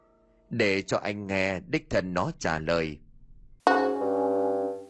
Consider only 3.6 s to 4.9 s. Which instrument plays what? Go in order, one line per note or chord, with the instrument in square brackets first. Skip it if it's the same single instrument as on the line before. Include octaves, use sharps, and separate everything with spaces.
[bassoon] G#2 [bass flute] C#4 [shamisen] F#4
[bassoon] G2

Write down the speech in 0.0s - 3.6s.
Để cho anh nghe, đích thân nó trả lời.